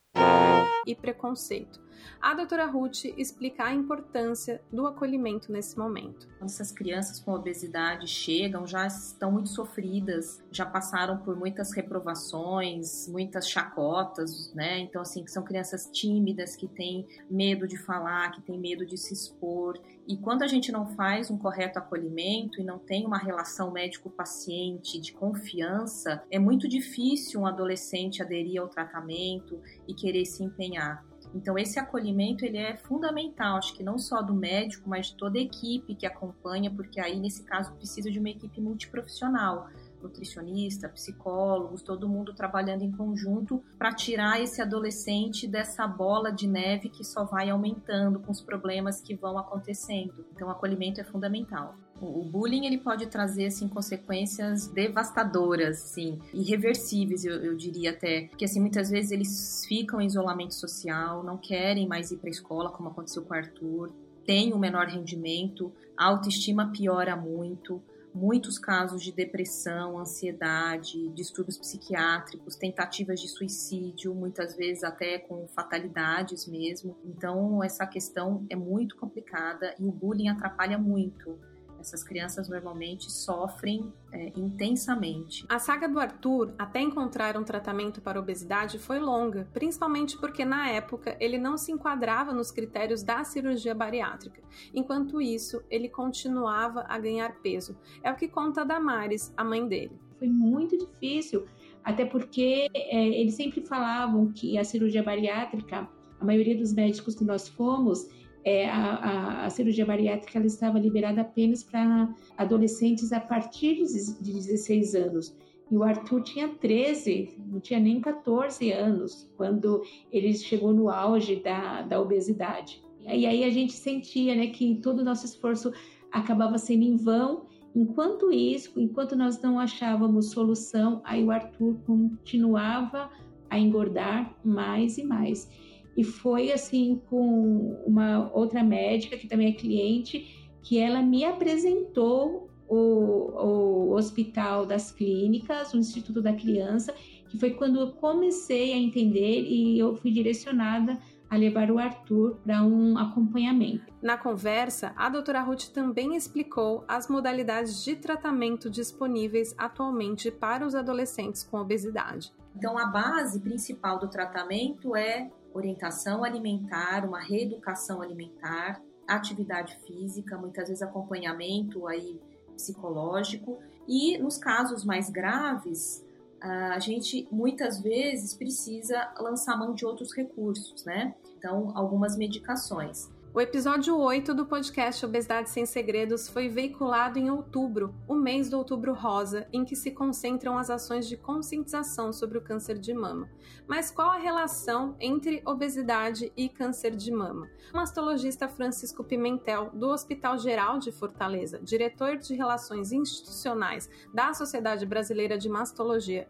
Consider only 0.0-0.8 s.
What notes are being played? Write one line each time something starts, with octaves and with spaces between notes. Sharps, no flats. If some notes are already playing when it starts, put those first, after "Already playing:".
F2 B2 F3 A#4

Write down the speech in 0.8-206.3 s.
e preconceito. A doutora Ruth explica a importância do acolhimento nesse momento. Quando essas crianças com obesidade chegam, já estão muito sofridas, já passaram por muitas reprovações, muitas chacotas, né? Então, assim, que são crianças tímidas, que têm medo de falar, que têm medo de se expor. E quando a gente não faz um correto acolhimento e não tem uma relação médico-paciente de confiança, é muito difícil um adolescente aderir ao tratamento e querer se empenhar. Então esse acolhimento ele é fundamental, acho que não só do médico, mas de toda a equipe que acompanha, porque aí nesse caso precisa de uma equipe multiprofissional nutricionista, psicólogos, todo mundo trabalhando em conjunto para tirar esse adolescente dessa bola de neve que só vai aumentando com os problemas que vão acontecendo. Então, o acolhimento é fundamental. O bullying ele pode trazer assim consequências devastadoras, assim, irreversíveis, eu, eu diria até, porque assim muitas vezes eles ficam em isolamento social, não querem mais ir para a escola, como aconteceu com o Arthur, tem um menor rendimento, a autoestima piora muito, muitos casos de depressão, ansiedade, distúrbios psiquiátricos, tentativas de suicídio, muitas vezes até com fatalidades mesmo. Então, essa questão é muito complicada e o bullying atrapalha muito essas crianças normalmente sofrem é, intensamente. A saga do Arthur, até encontrar um tratamento para obesidade, foi longa, principalmente porque na época ele não se enquadrava nos critérios da cirurgia bariátrica. Enquanto isso, ele continuava a ganhar peso. É o que conta Damares, a mãe dele. Foi muito difícil, até porque é, eles sempre falavam que a cirurgia bariátrica, a maioria dos médicos que nós fomos, é, a, a, cirurgia bariátrica ela estava liberada apenas para adolescentes a partir de 16 anos. E o Arthur tinha 13, não tinha nem 14 anos, quando ele chegou no auge da, da obesidade. E aí a gente sentia né, que todo o nosso esforço acabava sendo em vão. Enquanto isso, enquanto nós não achávamos solução, aí o Arthur continuava a engordar mais e mais. E foi assim com uma outra médica que também é cliente, que ela me apresentou o, o Hospital das Clínicas, o Instituto da Criança, que foi quando eu comecei a entender e eu fui direcionada a levar o Arthur para um acompanhamento. Na conversa, a doutora Ruth também explicou as modalidades de tratamento disponíveis atualmente para os adolescentes com obesidade. Então, a base principal do tratamento é orientação alimentar, uma reeducação alimentar, atividade física, muitas vezes acompanhamento aí psicológico e nos casos mais graves a gente muitas vezes precisa lançar mão de outros recursos, né? Então, algumas medicações. O episódio 8 do podcast Obesidade Sem Segredos foi veiculado em outubro, o mês do Outubro Rosa, em que se concentram as ações de conscientização sobre o câncer de mama. Mas qual a relação entre obesidade e câncer de mama? O mastologista Francisco Pimentel, do Hospital Geral de Fortaleza, diretor de Relações Institucionais da Sociedade Brasileira de Mastologia